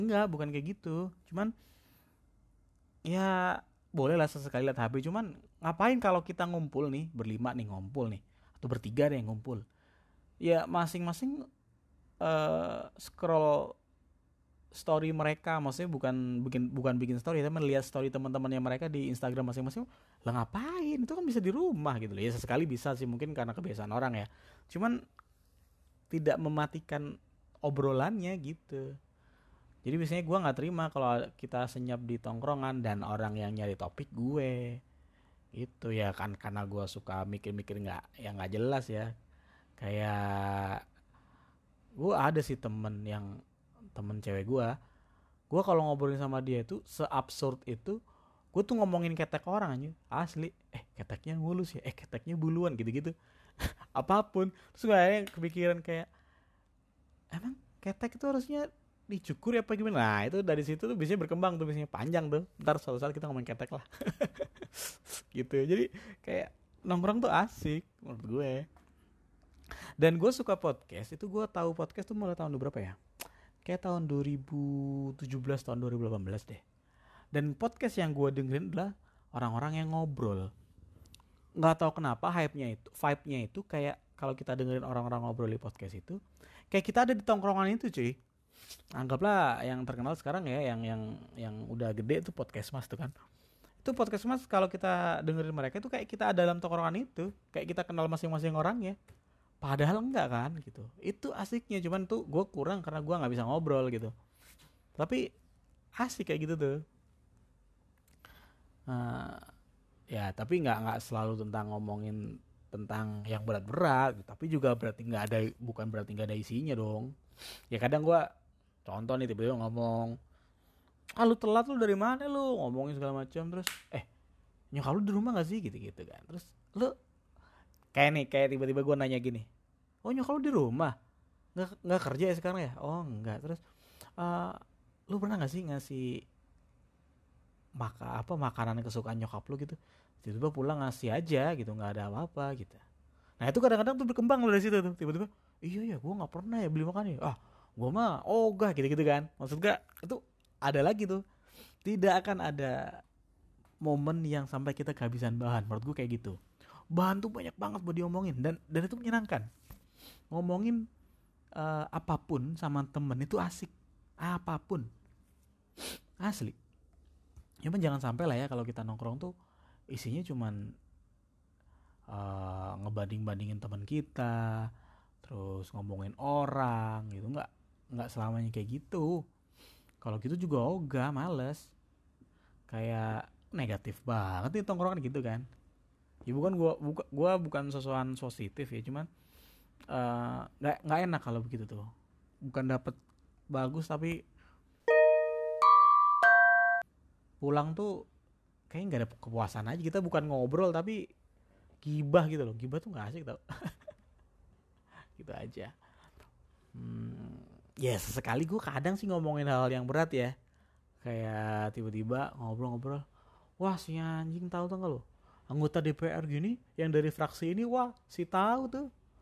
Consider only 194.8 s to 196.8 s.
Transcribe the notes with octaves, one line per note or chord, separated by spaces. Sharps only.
A#4 D#5
B5 C#6 D6
F5 G6